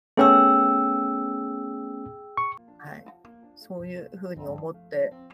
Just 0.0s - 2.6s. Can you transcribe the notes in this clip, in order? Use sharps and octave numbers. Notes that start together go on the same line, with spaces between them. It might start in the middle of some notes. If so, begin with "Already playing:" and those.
A3 B3 C#4 G#4 G5 E6
C#6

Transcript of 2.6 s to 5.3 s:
はい。そういうふうに思って